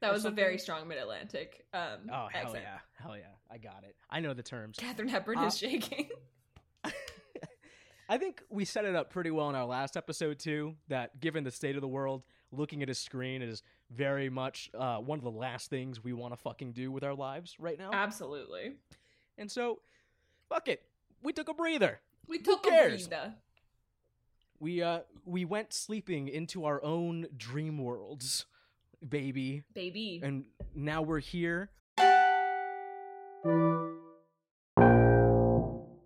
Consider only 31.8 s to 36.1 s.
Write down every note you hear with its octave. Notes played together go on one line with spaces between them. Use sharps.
G4 F#5 A5
E3 B4 D5
A#1 G5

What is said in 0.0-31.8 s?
That was a very strong Mid Atlantic um, Oh hell accent. yeah, hell yeah! I got it. I know the terms. Katharine Hepburn Uh, is shaking. I think we set it up pretty well in our last episode too. That given the state of the world, looking at a screen is very much uh, one of the last things we want to fucking do with our lives right now. Absolutely. and so, fuck it. We took a breather. We took a breather. We uh we went sleeping into our own dream worlds, baby. Baby. And now we're here.